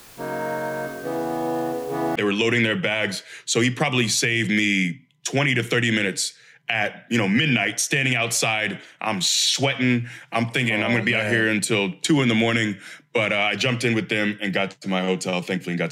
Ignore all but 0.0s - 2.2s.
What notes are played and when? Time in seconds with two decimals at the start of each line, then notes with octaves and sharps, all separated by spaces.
0.17 C#3 F#3 A#3 D#4
1.03 C#3 E3 B3
1.88 C#3 E3 B3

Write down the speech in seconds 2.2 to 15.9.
They were loading their bags, so he probably saved me twenty to thirty minutes at you know midnight standing outside i'm sweating i'm thinking i'm gonna be out here until two in the morning but uh, i jumped in with them and got to my hotel thankfully and got